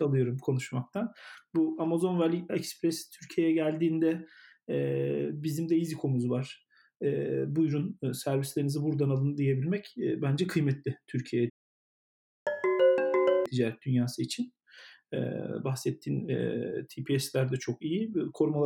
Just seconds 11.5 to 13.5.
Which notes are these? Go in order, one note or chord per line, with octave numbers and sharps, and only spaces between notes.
D5
F#4
C5
D4
F#4
C#5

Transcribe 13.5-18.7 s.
ticaret dünyası için. E, bahsettiğin e, TPS'ler de çok iyi. Korumalı